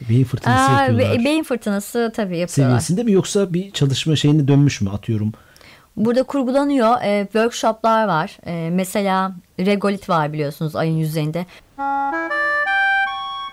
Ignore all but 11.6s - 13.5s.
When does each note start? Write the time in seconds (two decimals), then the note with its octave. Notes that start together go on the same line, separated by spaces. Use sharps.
11.78 C#4
12.12 E4
12.30 D5
12.66 G5
13.07 C#6